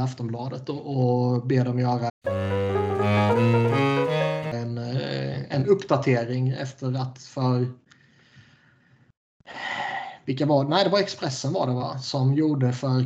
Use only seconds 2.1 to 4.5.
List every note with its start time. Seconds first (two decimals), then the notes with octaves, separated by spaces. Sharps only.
2.26 G2 C#5
2.50 B4
2.69 G4
2.75 G#4
2.90 G4
2.99 G#2 G#4
3.17 G#4
3.29 A#4
3.35 A#2 B4
3.54 A#4
3.64 A#4
3.72 C#3 G#4
3.97 B4
4.08 D#3
4.20 C#5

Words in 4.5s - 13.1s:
en, eh, en uppdatering efter att för vilka var Nej, det var Expressen var det va? Som gjorde för